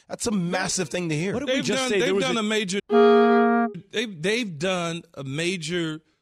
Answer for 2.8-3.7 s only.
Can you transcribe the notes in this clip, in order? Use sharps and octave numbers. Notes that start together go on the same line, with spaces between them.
A#3 G#4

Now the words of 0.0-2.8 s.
That's a massive thing to hear. What did we They've just done, say? They've done a- a, major.